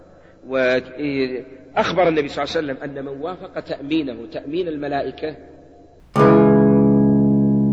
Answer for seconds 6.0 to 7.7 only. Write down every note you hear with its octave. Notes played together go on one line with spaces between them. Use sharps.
C#2 E3